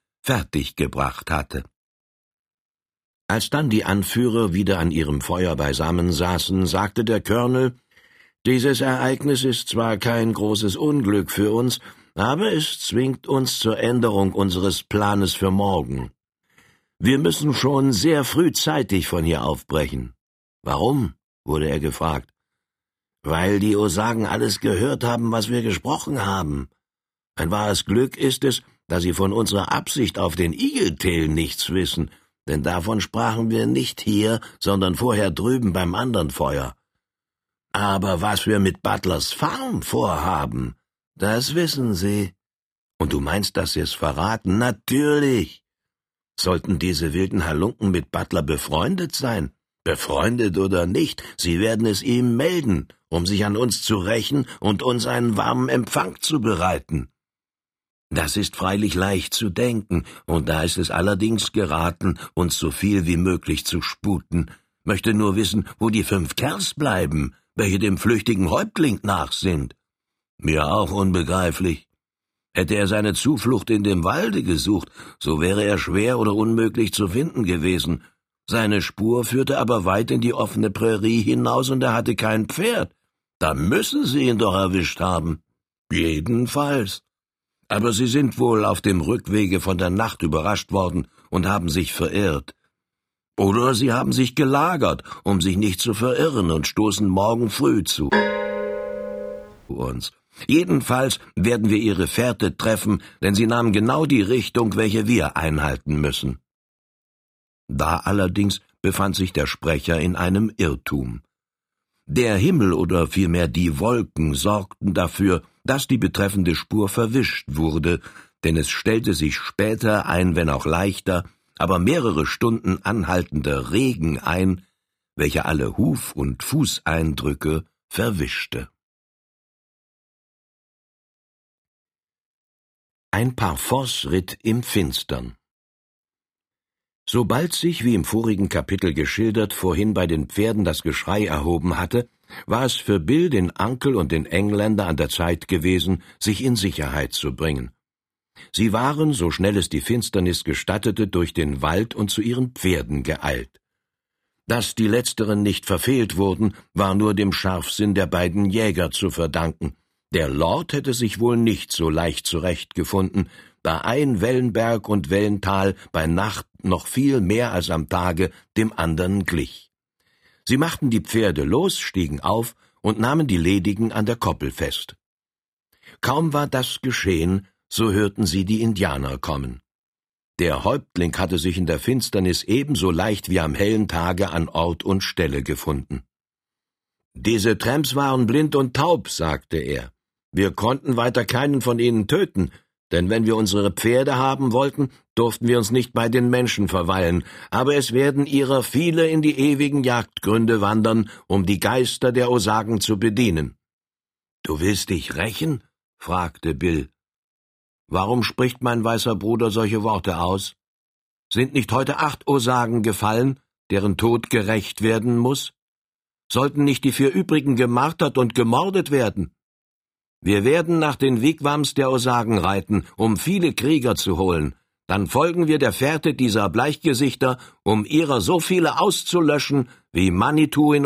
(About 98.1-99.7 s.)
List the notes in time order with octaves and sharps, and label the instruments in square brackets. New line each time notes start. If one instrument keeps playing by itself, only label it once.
[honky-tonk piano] G#3 A#5 G#6 [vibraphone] B4 C5 D5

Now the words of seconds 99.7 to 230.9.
uns. Jedenfalls werden wir ihre Fährte treffen, denn sie nahmen genau die Richtung, welche wir einhalten müssen. Da allerdings befand sich der Sprecher in einem Irrtum. Der Himmel oder vielmehr die Wolken sorgten dafür, dass die betreffende Spur verwischt wurde, denn es stellte sich später ein, wenn auch leichter, aber mehrere Stunden anhaltender Regen ein, welcher alle Huf- und Fußeindrücke verwischte. Ein Parforce-Ritt im Finstern Sobald sich, wie im vorigen Kapitel geschildert, vorhin bei den Pferden das Geschrei erhoben hatte, war es für Bill, den Ankel und den Engländer an der Zeit gewesen, sich in Sicherheit zu bringen. Sie waren, so schnell es die Finsternis gestattete, durch den Wald und zu ihren Pferden geeilt. Dass die letzteren nicht verfehlt wurden, war nur dem Scharfsinn der beiden Jäger zu verdanken. Der Lord hätte sich wohl nicht so leicht zurechtgefunden, da ein Wellenberg und Wellental bei Nacht noch viel mehr als am Tage dem andern glich. Sie machten die Pferde los, stiegen auf und nahmen die Ledigen an der Koppel fest. Kaum war das geschehen, so hörten sie die Indianer kommen. Der Häuptling hatte sich in der Finsternis ebenso leicht wie am hellen Tage an Ort und Stelle gefunden. Diese Tramps waren blind und taub, sagte er. Wir konnten weiter keinen von ihnen töten, denn wenn wir unsere Pferde haben wollten, durften wir uns nicht bei den Menschen verweilen, aber es werden ihrer viele in die ewigen Jagdgründe wandern, um die Geister der Osagen zu bedienen. Du willst dich rächen? fragte Bill. Warum spricht mein weißer Bruder solche Worte aus? Sind nicht heute acht Osagen gefallen, deren Tod gerecht werden muss? Sollten nicht die vier übrigen gemartert und gemordet werden? Wir werden nach den Wigwams der Osagen reiten, um viele Krieger zu holen. Dann folgen wir der Fährte dieser Bleichgesichter, um ihrer so viele auszulöschen, wie Manitou in